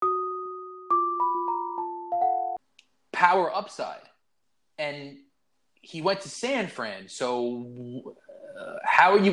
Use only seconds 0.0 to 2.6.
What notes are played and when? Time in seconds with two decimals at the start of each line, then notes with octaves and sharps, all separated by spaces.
0.02 F#4 D#6
0.45 F#4
0.91 F4 D6
1.20 B5
1.35 F4
1.48 A#5
1.77 F4 A5
2.12 F5
2.21 A4 F#5